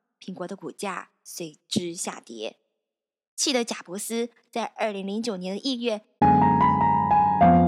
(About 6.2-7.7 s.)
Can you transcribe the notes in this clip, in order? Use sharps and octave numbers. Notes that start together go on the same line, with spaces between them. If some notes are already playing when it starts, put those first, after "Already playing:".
F#2 D3 G#3 B3 G#5
A#5
B5
A#5
G#5
F2 F3 B3 F5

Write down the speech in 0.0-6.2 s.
苹果的股价随之下跌。气得贾伯斯在二零零九年的一月